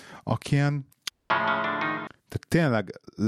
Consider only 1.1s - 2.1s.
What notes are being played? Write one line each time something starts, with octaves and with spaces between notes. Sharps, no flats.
A2 C#3 F3 G#3 C#4
C#3 C#4
D3 D4
D#3 D#4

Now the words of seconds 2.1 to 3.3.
tehát tényleg